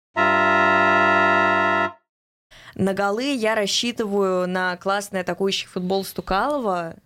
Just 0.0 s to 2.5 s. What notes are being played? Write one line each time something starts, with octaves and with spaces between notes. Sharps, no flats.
G2 F4 E5 A#5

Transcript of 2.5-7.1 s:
на голы, я рассчитываю на классный атакующий футбол Стукалова.